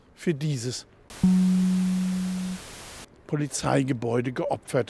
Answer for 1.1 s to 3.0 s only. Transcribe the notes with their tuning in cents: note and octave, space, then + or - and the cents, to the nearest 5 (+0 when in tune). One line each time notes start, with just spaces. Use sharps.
F#3 -5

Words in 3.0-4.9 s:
Polizeigebäude geopfert.